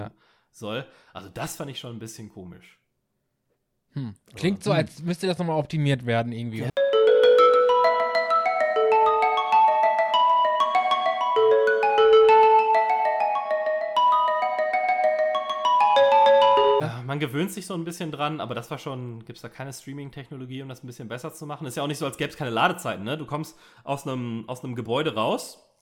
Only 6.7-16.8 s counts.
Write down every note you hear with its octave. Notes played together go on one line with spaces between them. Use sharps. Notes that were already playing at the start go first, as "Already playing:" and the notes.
C#5
A4
B4
B4
E6
E6
B5
E5
E5
E5
E6
F#5
D#5
A4
A5
D#6
F#5
C#6
A5
D#5
E5
E5
B5
B5
D#5
C#6
F#5
C#6
E5
B5
A4
C#5
F#6
G#5
A4
A4
A5
A5
A5
E5
F#5
D#5
G#5
C#6
D#5
D#5
E5
B5
D#6
D#5
F#5
D#5
F#5
F#5
D#5
D#5
C#6
C#6
B5
G#5
C#5
A5
C#5
B5
G#4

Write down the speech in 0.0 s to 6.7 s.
Ja. soll. Also das fand ich schon ein bisschen komisch. Klingt so, als müsste das nochmal optimiert werden irgendwie, oder?